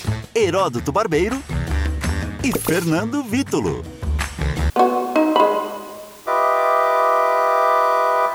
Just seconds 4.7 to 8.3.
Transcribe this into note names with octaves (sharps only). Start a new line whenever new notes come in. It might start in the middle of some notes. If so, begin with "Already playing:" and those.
B3 F#4
D#4
G#3 B5
F4 G4 B4 D#5 E5 D6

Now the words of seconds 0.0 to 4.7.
Heródoto Barbeiro e Fernando Vítulo.